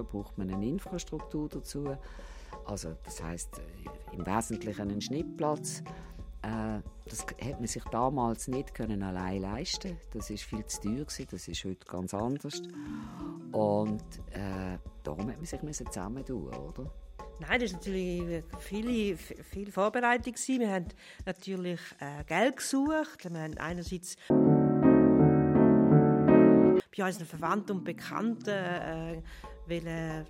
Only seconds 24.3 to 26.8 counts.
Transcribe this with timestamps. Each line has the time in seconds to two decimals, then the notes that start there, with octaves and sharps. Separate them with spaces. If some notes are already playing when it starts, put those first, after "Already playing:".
Already playing: D3 F#3 A3 C4 D#4
24.46 D3
24.83 F#3 A3 C4 D#4
25.19 D3
25.55 F#3 A3 C4 D#4
25.91 D3
26.28 F#3 A3 C4 D#4
26.64 F#3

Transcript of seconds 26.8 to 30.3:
bei unseren Verwandten und Bekannten äh, wollen